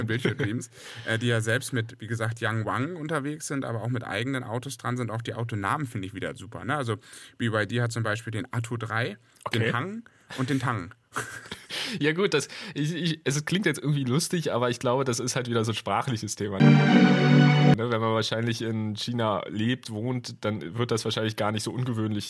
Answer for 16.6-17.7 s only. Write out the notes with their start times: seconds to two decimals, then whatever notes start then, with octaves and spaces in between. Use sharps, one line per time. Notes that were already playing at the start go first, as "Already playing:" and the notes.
Already playing: D3 G3 A#3 G5
16.84 D3 F#3 B3 F#5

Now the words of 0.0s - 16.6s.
Build Your Dreams, äh, die ja selbst mit, wie gesagt, Yang Wang unterwegs sind, aber auch mit eigenen Autos dran sind. Auch die Autonamen finde ich wieder super. Ne? Also BYD hat zum Beispiel den Atto 3, okay. den Hang und den Tang. Ja gut, das, ich, ich, es klingt jetzt irgendwie lustig, aber ich glaube, das ist halt wieder so ein sprachliches Thema.